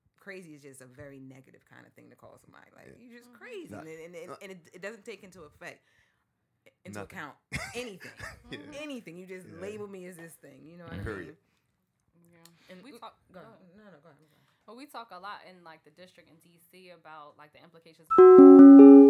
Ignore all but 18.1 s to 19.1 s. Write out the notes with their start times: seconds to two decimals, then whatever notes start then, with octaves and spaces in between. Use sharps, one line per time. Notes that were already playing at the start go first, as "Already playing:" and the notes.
Already playing: E6
18.18 F#4
18.38 C#4
18.59 C#4
18.79 G#4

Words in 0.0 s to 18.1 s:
Crazy is just a very negative kind of thing to call somebody like you're just crazy, and, and, and, and it, it doesn't take into effect into Nothing. account anything, mm-hmm. anything. You just label me as this thing. You know what I mean? Period. yeah. And we talk Go go ahead. ahead. No, no, go ahead. Well, we talk a lot in like the district in DC about like the implications